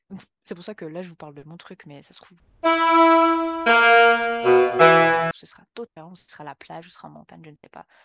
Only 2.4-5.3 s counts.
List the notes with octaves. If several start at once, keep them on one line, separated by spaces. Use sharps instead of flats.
E4
A#3
B2
E3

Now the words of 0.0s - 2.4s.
C'est pour ça que là, je vous parle de mon truc, mais ça se trouve,